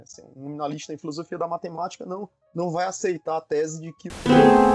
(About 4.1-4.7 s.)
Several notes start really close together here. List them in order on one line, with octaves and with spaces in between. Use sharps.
B3 C4 G#4 A3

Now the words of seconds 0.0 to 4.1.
Né? Assim, um nominalista em filosofia da matemática não, não vai aceitar a tese de que